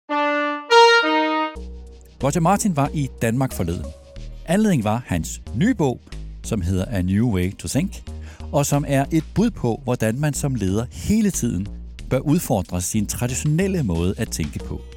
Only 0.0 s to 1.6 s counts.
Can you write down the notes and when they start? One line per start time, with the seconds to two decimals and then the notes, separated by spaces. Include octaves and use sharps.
0.10 D4
0.70 A#4
1.03 D#4